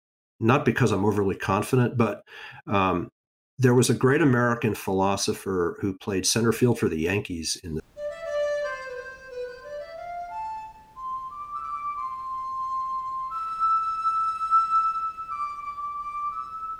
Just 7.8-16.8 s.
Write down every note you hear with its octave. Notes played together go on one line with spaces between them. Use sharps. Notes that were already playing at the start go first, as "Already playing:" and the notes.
D5
E5
D5
C5
B4
C5
B4
C5
D5
E5
F5
A5
C6
D6
E6
D6
C6
E6
D6
D6
D6
E6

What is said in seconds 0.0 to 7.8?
not because I'm overly confident, but um, there was a great American philosopher who played center field for the Yankees in the